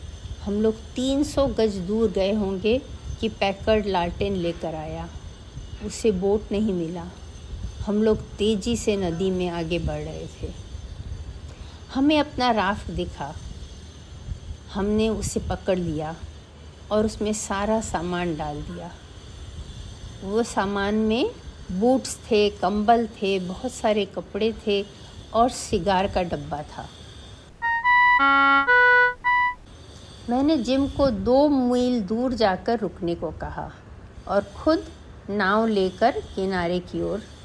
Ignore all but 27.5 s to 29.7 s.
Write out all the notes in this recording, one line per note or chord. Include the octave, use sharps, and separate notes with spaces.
A#5
B5
C#4
B4
B5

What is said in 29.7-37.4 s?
मैंने जिम को दो मील दूर जाकर रुकने को कहा और खुद नाव लेकर किनारे की ओर